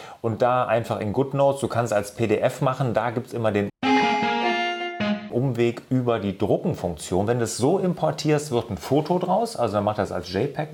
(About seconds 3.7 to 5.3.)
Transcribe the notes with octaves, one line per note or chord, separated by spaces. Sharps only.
C4 G#4
A#3
A#3
F4
G#3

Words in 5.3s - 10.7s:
Umweg über die Druckenfunktion. Wenn du es so importierst, wird ein Foto draus, also dann macht das als JPEG,